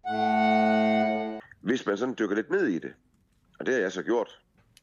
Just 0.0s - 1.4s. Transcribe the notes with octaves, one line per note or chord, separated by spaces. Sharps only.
A2 F#5